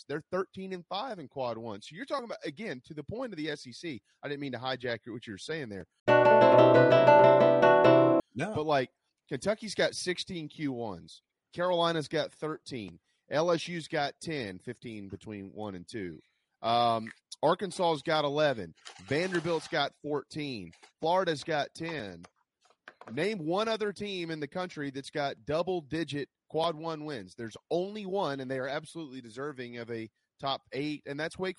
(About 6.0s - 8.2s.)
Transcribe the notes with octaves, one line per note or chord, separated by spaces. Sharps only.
B2 D4 F#4
D4
A3
C4 E4
B2
E4 G4
C3 G4 B4
E4 G4
F#3
D4
C3 C4 E4
B3 E4 G4
E3 D4 F#4
C3 C4 E4